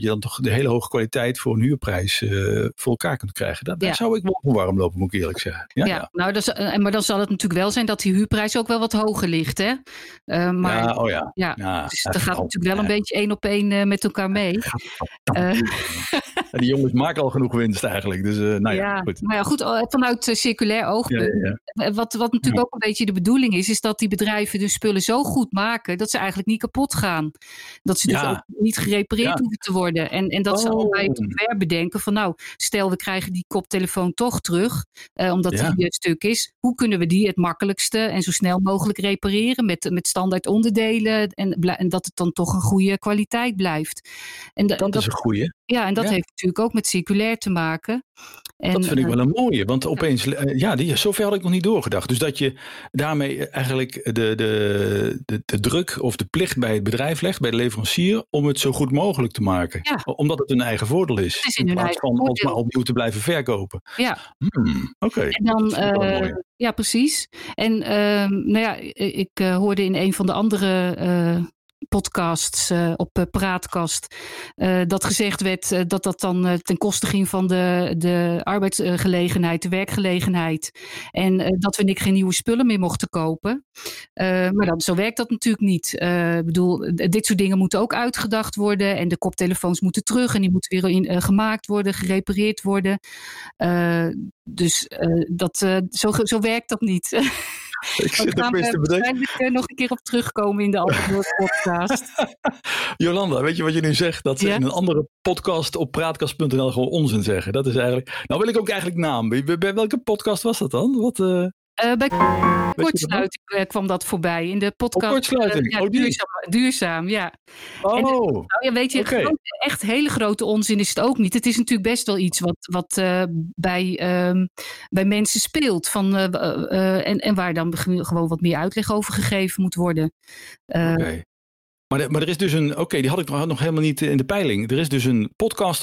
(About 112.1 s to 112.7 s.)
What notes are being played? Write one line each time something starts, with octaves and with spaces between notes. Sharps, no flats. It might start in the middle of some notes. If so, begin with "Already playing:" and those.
Already playing: F3 A#5
F#2 C6
F3 C#6